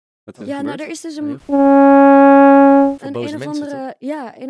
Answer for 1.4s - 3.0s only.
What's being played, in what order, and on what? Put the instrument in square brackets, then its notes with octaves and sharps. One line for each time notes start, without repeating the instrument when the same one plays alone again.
[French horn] C#4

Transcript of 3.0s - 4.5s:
een, of andere, ja, een